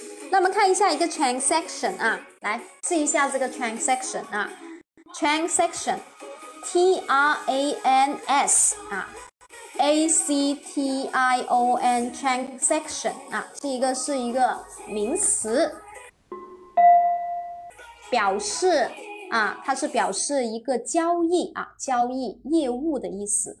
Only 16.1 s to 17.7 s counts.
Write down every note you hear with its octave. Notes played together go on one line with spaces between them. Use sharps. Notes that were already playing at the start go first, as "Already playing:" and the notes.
F#4
F5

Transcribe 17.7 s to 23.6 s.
表示啊，它是表示一个交易啊，交易业务的意思。